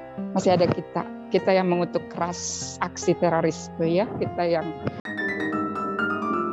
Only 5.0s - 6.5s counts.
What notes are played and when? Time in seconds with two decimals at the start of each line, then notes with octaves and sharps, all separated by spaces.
5.05 G#2 A#6
5.18 G3 A6
5.28 B6
5.37 D#3 A#6
5.52 G#2 E6
5.67 G#2
5.75 E6
5.84 G3
5.99 G#2 F6
6.10 D#6
6.14 A3
6.22 D6
6.29 F3 E6